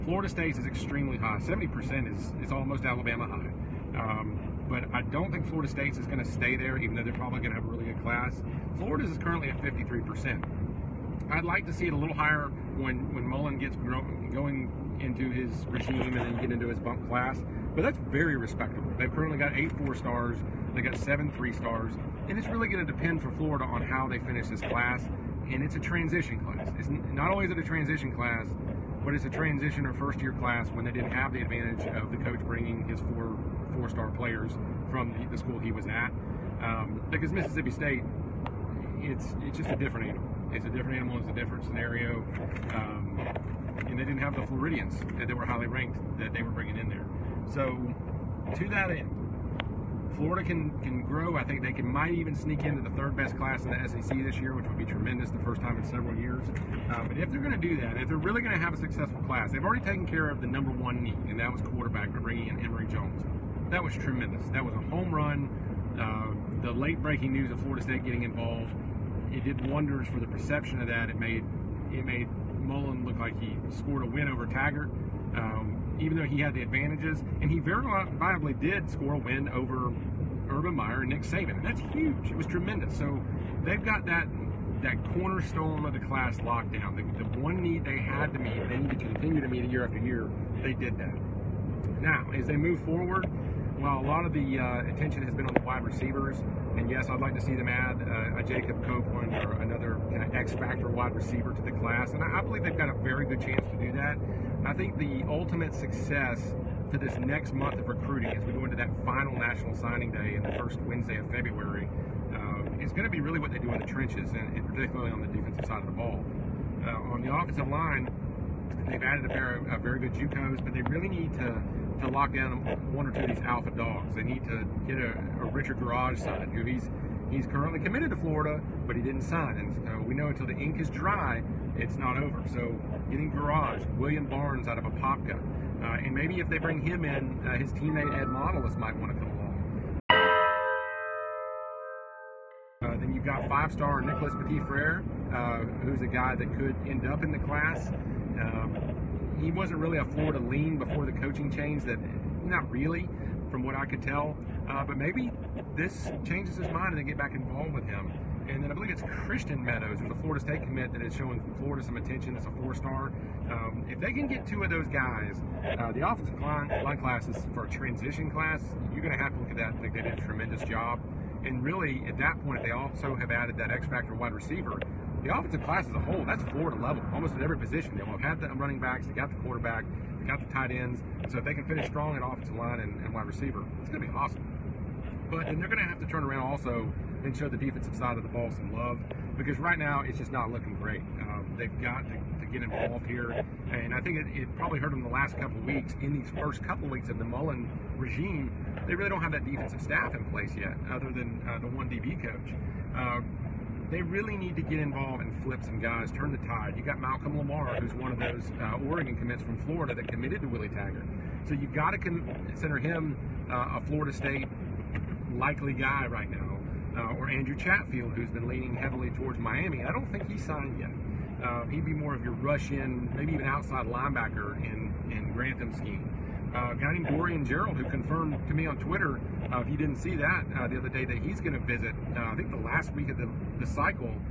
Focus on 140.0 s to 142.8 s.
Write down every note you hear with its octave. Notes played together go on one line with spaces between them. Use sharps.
A4 C5 D#5 B5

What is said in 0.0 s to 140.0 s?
Florida State's is extremely high. 70% is, is almost Alabama high. Um, but I don't think Florida State's is going to stay there, even though they're probably going to have a really good class. Florida's is currently at 53%. I'd like to see it a little higher when, when Mullen gets going into his regime and then get into his bump class. But that's very respectable. They've currently got eight four stars. They got seven three stars, and it's really going to depend for Florida on how they finish this class. And it's a transition class. It's not is it a transition class, but it's a transition or first year class when they didn't have the advantage of the coach bringing his four four star players from the, the school he was at. Um, because Mississippi State, it's it's just a different animal. It's a different animal. It's a different scenario. Um, and they didn't have the Floridians that they were highly ranked that they were bringing in there. So, to that end, Florida can can grow. I think they can might even sneak into the third best class in the SEC this year, which would be tremendous. The first time in several years. Uh, but if they're going to do that, if they're really going to have a successful class, they've already taken care of the number one need, and that was quarterback by bringing in Emory Jones. That was tremendous. That was a home run. Uh, the late breaking news of Florida State getting involved, it did wonders for the perception of that. It made it made Mullen look like he scored a win over Taggart. Um, even though he had the advantages, and he very viably did score a win over Urban Meyer and Nick Saban, that's huge. It was tremendous. So they've got that that cornerstone of the class locked down. The, the one need they had to meet, they need to continue to meet year after year. They did that. Now, as they move forward, well, a lot of the uh, attention has been on the wide receivers, and yes, I'd like to see them add uh, a Jacob Copeland or another kind of X factor wide receiver to the class, and I, I believe they've got a very good chance to do that. I think the ultimate success to this next month of recruiting as we go into that final national signing day in the first Wednesday of February uh, is going to be really what they do in the trenches, and, and particularly on the defensive side of the ball. Uh, on the offensive line, they've added a pair of, very good JUCOs, but they really need to to lock down one or two of these alpha dogs. They need to get a, a Richard Gouraige side, who he's he's currently committed to Florida, but he didn't sign, and uh, we know until the ink is dry, it's not over. So getting Gouraige, William Barnes out of Apopka, uh, and maybe if they bring him in, uh, his teammate Ed Montilus might want to come along.